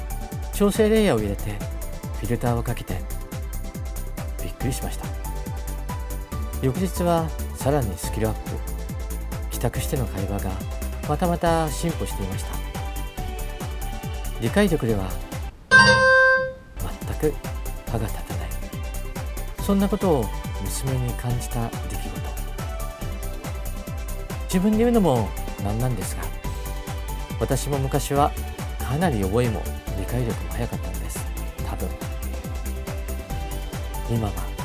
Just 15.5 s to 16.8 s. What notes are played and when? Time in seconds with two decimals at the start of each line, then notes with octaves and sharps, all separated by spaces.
15.72 C5
15.79 A#5
15.86 C5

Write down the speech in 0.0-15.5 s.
調整レイヤーを入れてフィルターをかけてびっくりしました。翌日はさらにスキルアップ。帰宅しての会話がまたまた進歩していました。理解力では